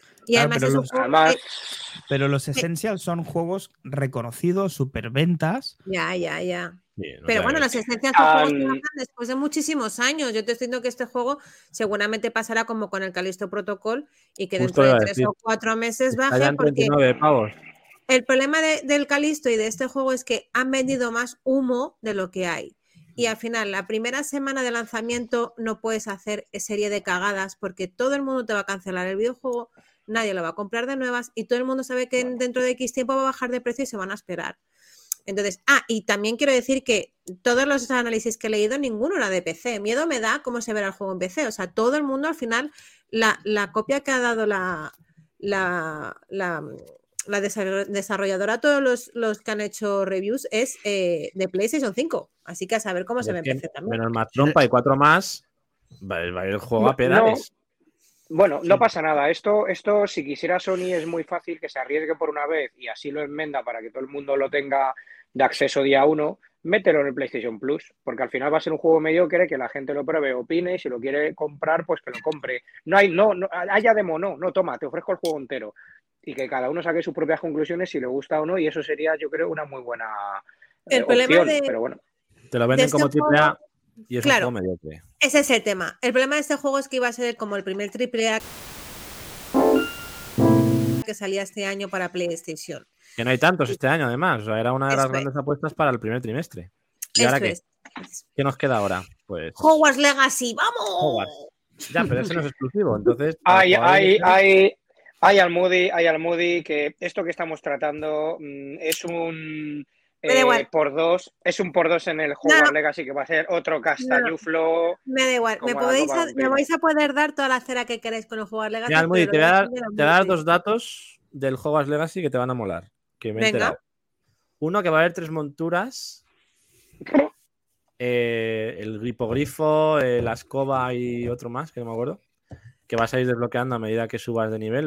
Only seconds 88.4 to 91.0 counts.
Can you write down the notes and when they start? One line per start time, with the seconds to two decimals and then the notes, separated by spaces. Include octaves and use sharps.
89.54 C4 C#4 D#4 F4 G4 A4
89.76 F6
90.38 A2 C3 A#3 C4 E4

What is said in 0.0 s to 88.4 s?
Y Claro, además pero es un los- juego Además, que- pero los Essential son juegos reconocidos, superventas. Ya, ya, ya. Pero bueno, los Essentials son juegos que bajan después de muchísimos años. Yo te estoy diciendo que este juego seguramente pasará como con el Callisto Protocol y que Justo dentro de tres decir. o cuatro meses baje porque 39 pavos. el problema de- del Calisto y de este juego es que han vendido más humo de lo que hay. Y al final, la primera semana de lanzamiento no puedes hacer serie de cagadas porque todo el mundo te va a cancelar el videojuego, nadie lo va a comprar de nuevas y todo el mundo sabe que en- dentro de X tiempo va a bajar de precio y se van a esperar. Entonces, ah, y también quiero decir que todos los análisis que he leído, ninguno era de PC. Miedo me da cómo se verá el juego en PC. O sea, todo el mundo al final, la, la copia que ha dado la, la, la, la desa- desarrolladora, todos los, los que han hecho reviews, es eh, de PlayStation 5. Así que a saber cómo se ve en PC también. menos más trompa y cuatro más. Va, el juego a No, Bueno, no pasa nada. Esto, esto, si quisiera Sony, es muy fácil que se arriesgue por una vez y así lo enmenda para que todo el mundo lo tenga de acceso día uno. Mételo en el PlayStation Plus, porque al final va a ser un juego mediocre que la gente lo pruebe, opine y si lo quiere comprar, pues que lo compre. No hay, no, no haya demo, no, no, toma, te ofrezco el juego entero. y que cada uno saque sus propias conclusiones si le gusta o no, y eso sería, yo creo, una muy buena El eh, problema opción, de- pero bueno. Te lo venden como triple A y es claro. un juego mediocre. Ese es el tema. El problema de este juego es que iba a ser como el primer triple A